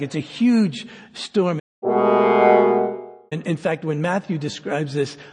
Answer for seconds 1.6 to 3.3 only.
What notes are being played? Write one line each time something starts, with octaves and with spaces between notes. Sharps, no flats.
B2 G#3 A3 F#4 G4 A#4